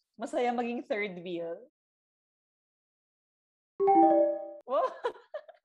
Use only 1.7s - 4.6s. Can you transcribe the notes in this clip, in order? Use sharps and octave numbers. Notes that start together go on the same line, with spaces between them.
G4
G5
E4
D#5
D5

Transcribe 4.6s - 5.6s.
Wow,